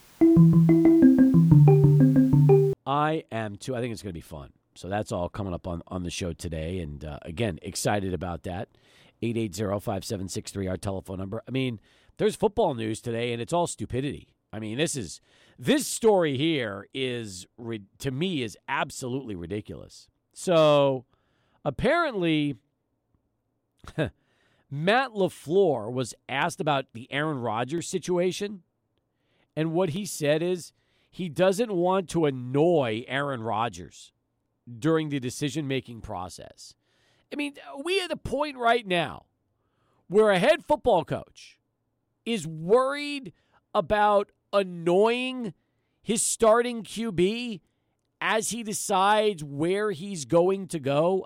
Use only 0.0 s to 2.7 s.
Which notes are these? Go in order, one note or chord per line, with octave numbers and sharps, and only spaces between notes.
E4
E3
E3
E4
E4
C4
C4
E3
D3
G4
D3
C4
C4
D3
G4